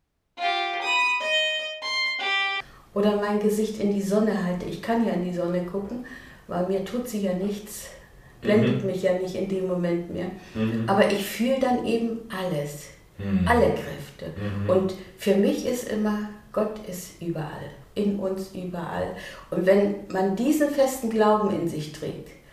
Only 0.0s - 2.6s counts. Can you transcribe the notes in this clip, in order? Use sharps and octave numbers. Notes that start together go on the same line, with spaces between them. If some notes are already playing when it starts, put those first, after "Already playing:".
F4 G4
B5 D#6
D#5
C6
G4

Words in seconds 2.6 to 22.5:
oder mein Gesicht in die Sonne halte. Ich kann ja in die Sonne gucken, weil mir tut sie ja nichts, blendet mhm. mich ja nicht in dem Moment mehr. Mhm. Aber ich fühle dann eben alles, mhm. alle Kräfte. Mhm. Und für mich ist immer, Gott ist überall, in uns überall. Und wenn man diesen festen Glauben in sich trägt,